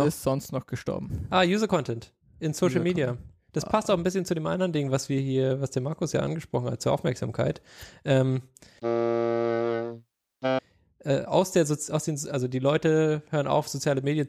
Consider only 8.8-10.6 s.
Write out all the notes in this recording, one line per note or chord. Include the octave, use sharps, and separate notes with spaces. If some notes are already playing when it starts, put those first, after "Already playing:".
A#2
C3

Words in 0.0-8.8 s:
ist sonst noch gestorben? Ah, User Content in Social User Media. Content. Das Ah. passt auch ein bisschen zu dem anderen Ding, was wir hier, was der Markus ja angesprochen hat, zur Aufmerksamkeit. Ähm,